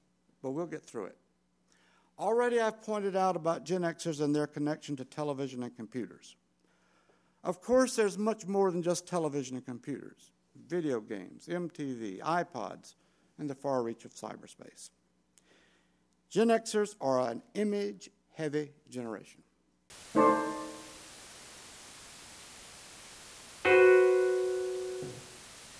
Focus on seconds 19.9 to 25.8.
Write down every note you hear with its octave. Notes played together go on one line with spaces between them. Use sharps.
A3 D#4 C5 D5 A5
F#4 B4 C5